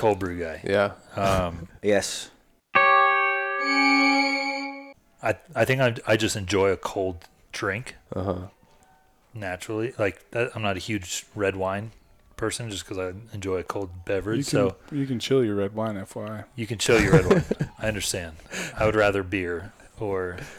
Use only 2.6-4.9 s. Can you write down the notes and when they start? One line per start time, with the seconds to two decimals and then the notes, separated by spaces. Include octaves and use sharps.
2.75 G4 C#5
3.61 C#4 C#7 D7